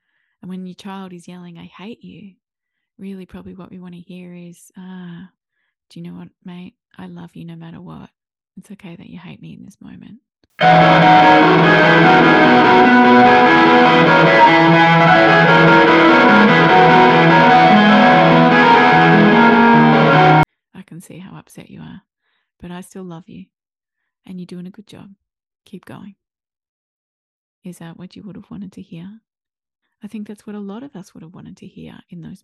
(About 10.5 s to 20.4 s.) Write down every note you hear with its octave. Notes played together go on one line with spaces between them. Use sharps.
E3 D#5 F#5
F#5
D#4 C#5 E5
D#4 D#5 F#5
D#5
D#4 A#4 C#5
E3 F#4
F#4
D#4 G#4
E3 G#4 B4
G#4
B3 F#4 A#4
D#4 G#4
B3 F#4
B4
B3 F#4 A#4
B3
B3 F#4
B3 G#4
E4 G#4
B3 G#4 B4
E3 B4 D#5
E3 A#4 C#5
E4 C#5 E5
A#5
E4 E5 G#5
E3
E5 G#5
E3
E5
E4 F#5
C#5 E5
E3 G#4
E3 A#4 C#5
E4 A#4 C#5
E4 B4 D#5
B3 A#4 C#5
G#3 A#4 C#5
E3 G#4 B4
B4
E3 F#4 A#4
B4
B3 F#4 A#4
E3 G#4 B4
B3 A#4 C#5
E3 F#5
E5
G#3
D#5
B3 C#5 E5
E3
B3
B3 G#4
A#4
B3 G#4
E3
G#3
A#3
A#3
D#3
C#4
D#3 F#4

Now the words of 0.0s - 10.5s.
And when your child is yelling, I hate you, really probably what we want to hear is, Ah, do you know what, mate? I love you no matter what. It's okay that you hate me in this moment.